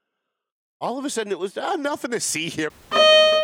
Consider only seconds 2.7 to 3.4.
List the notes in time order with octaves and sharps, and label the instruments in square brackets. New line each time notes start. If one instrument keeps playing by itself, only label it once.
[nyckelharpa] D#5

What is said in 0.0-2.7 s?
all of a sudden it was ah, nothing to see here.